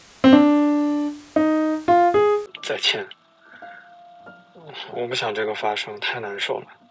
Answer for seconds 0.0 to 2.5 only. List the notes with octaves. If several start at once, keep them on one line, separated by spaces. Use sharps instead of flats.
C4
D4
D#4
F4
G#4